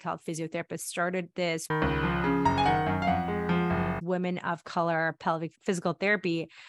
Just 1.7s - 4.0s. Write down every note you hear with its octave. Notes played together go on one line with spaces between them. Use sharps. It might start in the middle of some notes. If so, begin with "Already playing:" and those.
Already playing: D#3 B5
C#2
F3
C#3
F#1 A#5
G#5
D#3 F#5
F#2
F5
F2 F#5
G#3
F3
F#1